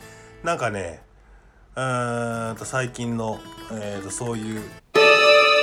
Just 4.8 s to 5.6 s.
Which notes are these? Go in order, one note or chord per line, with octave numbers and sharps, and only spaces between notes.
A4 D5 D#6 E6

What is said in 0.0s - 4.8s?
なんかねうんと最近の、えー、とそういう